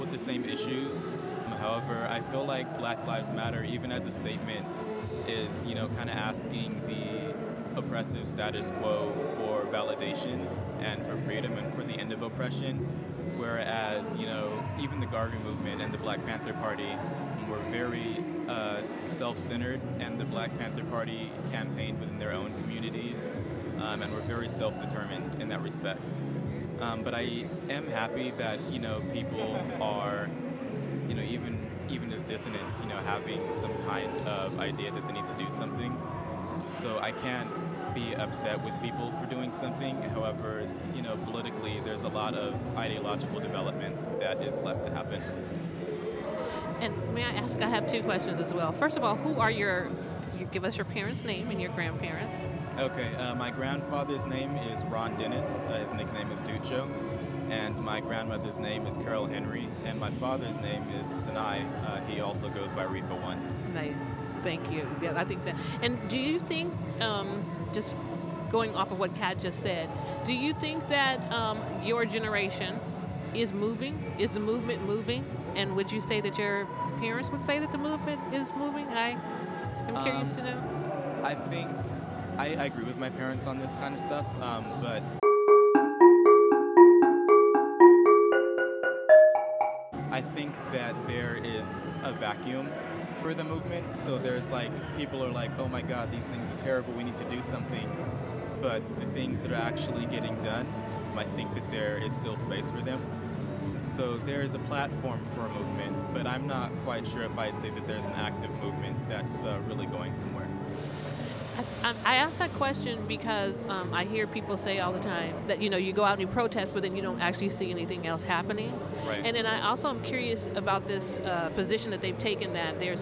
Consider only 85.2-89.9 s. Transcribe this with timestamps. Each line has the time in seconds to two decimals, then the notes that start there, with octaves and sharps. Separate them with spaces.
85.23 G#4
85.48 G#4
85.75 D4
86.01 F4
86.26 G#4
86.52 D4
86.77 F4
87.02 D4
87.29 G#4
87.55 D4
87.80 F4
88.06 G#4
88.32 C5
88.58 C5
88.83 C5
89.09 D#5
89.35 G#5
89.61 G#5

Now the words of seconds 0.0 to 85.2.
with the same issues. However, I feel like Black Lives Matter, even as a statement, is, you know, kind of asking the oppressive status quo for validation and for freedom and for the end of oppression. Whereas, you know, even the Garvey movement and the Black Panther Party were very uh, self centered, and the Black Panther Party campaigned within their own communities um, and were very self determined in that respect. Um, but I am happy that, you know, people are, you know, even even as dissonant, you know, having some kind of idea that they need to do something. So I can't be upset with people for doing something. However, you know, politically, there's a lot of ideological development that is left to happen. And may I ask? I have two questions as well. First of all, who are your? You give us your parents' name and your grandparents. Okay, uh, my grandfather's name is Ron Dennis. Uh, his nickname is Ducho. And my grandmother's name is Carol Henry. And my father's name is Sinai. Uh, he also goes by Rifa One. Nice. Thank you. Yeah, I think that. And do you think um, just going off of what Kat just said, do you think that um, your generation is moving? Is the movement moving? And would you say that your parents would say that the movement is moving? I am curious um, to know. I think I, I, agree with my parents on this kind of stuff, um, but